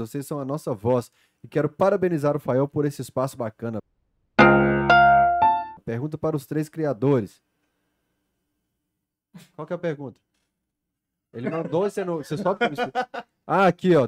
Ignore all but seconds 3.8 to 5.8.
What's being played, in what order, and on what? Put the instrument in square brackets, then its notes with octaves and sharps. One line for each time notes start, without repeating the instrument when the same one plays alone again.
[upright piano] C#2 F6 [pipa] G#3 C4
[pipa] F5
[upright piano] A5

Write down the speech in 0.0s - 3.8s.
Vocês são a nossa voz. E quero parabenizar o Fael por esse espaço bacana.